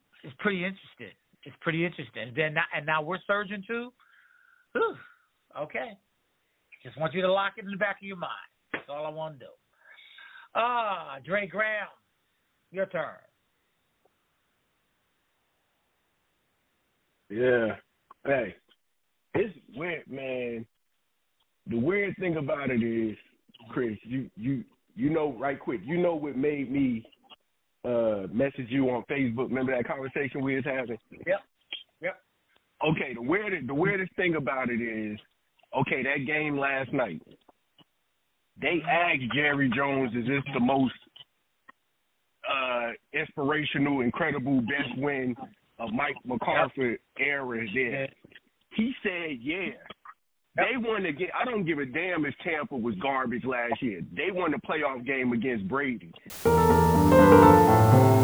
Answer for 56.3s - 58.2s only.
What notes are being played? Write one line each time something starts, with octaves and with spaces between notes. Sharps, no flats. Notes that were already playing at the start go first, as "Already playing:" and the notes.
E2 A#4
A4
E2 A#4
G2
C5
G2 B4
A#4
F3 A4
A2
C3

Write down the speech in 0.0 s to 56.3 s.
it's pretty interesting. It's pretty interesting. And then and now we're surging too. Whew. Okay. Just want you to lock it in the back of your mind. That's all I want to do. Ah, Dre Graham, your turn. Yeah. Hey, it's weird, man. The weird thing about it is, Chris, you you you know right quick. You know what made me uh message you on Facebook. Remember that conversation we was having? Yep. Yep. Okay, the weirdest the weirdest thing about it is, okay, that game last night. They asked Jerry Jones, is this the most uh inspirational, incredible, best win of Mike McCarthy era there? He said, yeah. They won the game. I don't give a damn if Tampa was garbage last year. They won the playoff game against Brady,